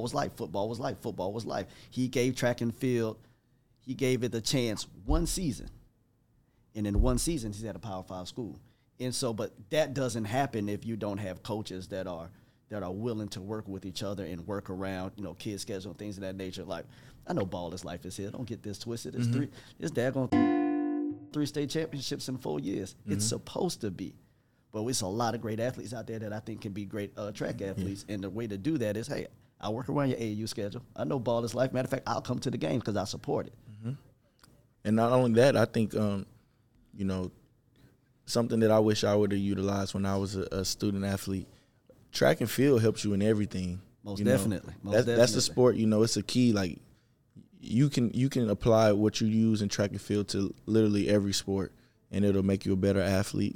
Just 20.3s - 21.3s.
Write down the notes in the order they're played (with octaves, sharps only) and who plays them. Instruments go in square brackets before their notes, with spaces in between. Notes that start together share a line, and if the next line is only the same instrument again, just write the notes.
[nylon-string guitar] B3 F4 [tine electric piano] D4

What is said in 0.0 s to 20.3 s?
was life. Football was life. Football was life. He gave track and field. He gave it a chance one season and in one season he's at a power five school and so but that doesn't happen if you don't have coaches that are that are willing to work with each other and work around you know kids schedule and things of that nature like i know ball is life is here don't get this twisted it's three it's daggone